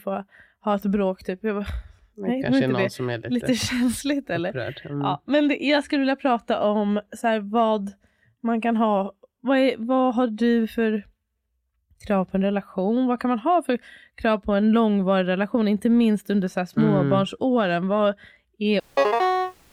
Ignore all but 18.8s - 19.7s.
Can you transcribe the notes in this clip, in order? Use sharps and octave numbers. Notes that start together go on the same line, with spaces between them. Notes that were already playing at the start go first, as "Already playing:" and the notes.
C#4
G#3
A#3
F#4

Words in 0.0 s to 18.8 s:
få ha ett bråk typ. Jag bara, Men Nej, kanske någon det. som är lite, lite känsligt eller? upprörd. Mm. Ja, men det, jag skulle vilja prata om så här, vad man kan ha. Vad, är, vad har du för krav på en relation? Vad kan man ha för krav på en långvarig relation? Inte minst under så här, småbarnsåren. Vad är